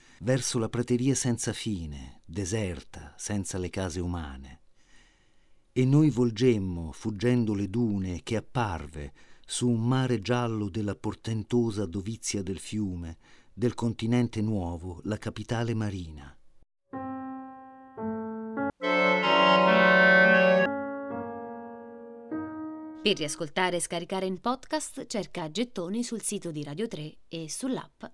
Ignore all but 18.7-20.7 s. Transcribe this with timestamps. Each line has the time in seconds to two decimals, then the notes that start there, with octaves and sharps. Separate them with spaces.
18.82 F#3 D4 A4 C5 E5
19.22 E3 F#3 G3 C#4 A#5 C6
19.66 A3
20.33 C#5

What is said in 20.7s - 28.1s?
Per riascoltare e scaricare in podcast cerca Gettoni sul sito di Radio 3 e sull'app